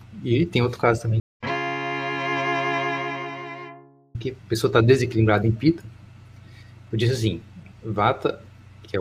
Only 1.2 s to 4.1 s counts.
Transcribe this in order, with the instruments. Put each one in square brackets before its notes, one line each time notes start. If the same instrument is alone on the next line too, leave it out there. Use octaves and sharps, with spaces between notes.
[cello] C#3 F4